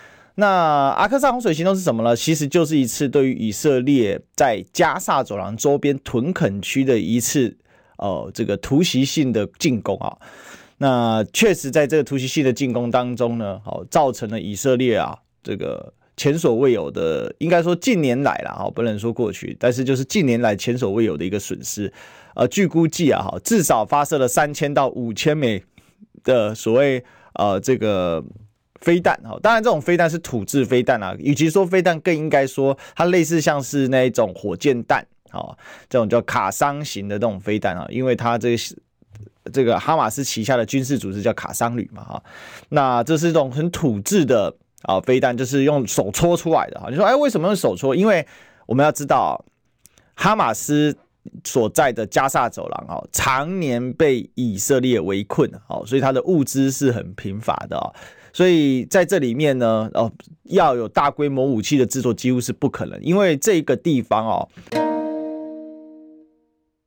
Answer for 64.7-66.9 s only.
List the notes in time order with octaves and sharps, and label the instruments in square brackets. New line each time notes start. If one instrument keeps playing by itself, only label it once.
[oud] A#3 D#4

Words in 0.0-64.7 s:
那阿克萨洪水行动是什么呢？其实就是一次对于以色列在加萨走廊周边屯垦区的一次呃这个突袭性的进攻啊。那确实，在这个突袭性的进攻当中呢，好，造成了以色列啊这个前所未有的，应该说近年来了哈，不能说过去，但是就是近年来前所未有的一个损失。呃，据估计啊，哈，至少发射了三千到五千枚的所谓呃这个飞弹哈，当然这种飞弹是土制飞弹啊，与其说飞弹，更应该说它类似像是那一种火箭弹啊，这种叫卡桑型的这种飞弹啊，因为它这个。这个哈马斯旗下的军事组织叫卡桑旅嘛，哈，那这是一种很土制的啊飞弹，就是用手搓出来的哈。你说，哎，为什么用手搓？因为我们要知道，哈马斯所在的加萨走廊啊，常年被以色列围困，好，所以它的物资是很贫乏的啊，所以在这里面呢，哦，要有大规模武器的制作几乎是不可能，因为这个地方哦，